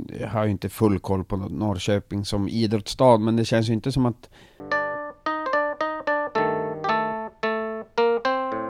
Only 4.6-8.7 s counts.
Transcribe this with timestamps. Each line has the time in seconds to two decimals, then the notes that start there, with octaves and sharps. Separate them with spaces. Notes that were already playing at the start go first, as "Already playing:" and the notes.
Already playing: G2 D3
4.72 D4 D5
5.26 D#4 D#5
5.46 C5
5.53 D4 D5
5.81 D#4 D#5
6.07 D4 D5
6.35 G2 D#3 A3 A4
6.84 G4
6.89 A3 A4
7.43 A3 A4
7.98 A#3 A#4
8.25 C4 C5
8.52 A2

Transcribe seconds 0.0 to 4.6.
jag har jag inte full koll på Norrköping som idrottsstad, men det känns ju inte som att